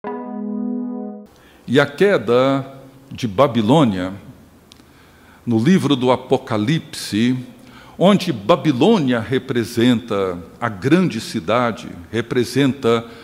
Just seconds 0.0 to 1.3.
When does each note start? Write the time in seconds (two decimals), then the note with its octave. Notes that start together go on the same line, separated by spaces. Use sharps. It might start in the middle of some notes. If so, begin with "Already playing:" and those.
0.04 G#3 B3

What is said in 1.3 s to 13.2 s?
e a queda de Babilônia, no livro do Apocalipse, onde Babilônia representa a grande cidade, representa